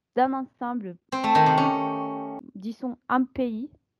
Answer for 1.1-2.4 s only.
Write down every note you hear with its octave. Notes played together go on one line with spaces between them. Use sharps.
C4
A3
D#3
C3
C#4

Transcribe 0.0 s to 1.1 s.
d'un ensemble,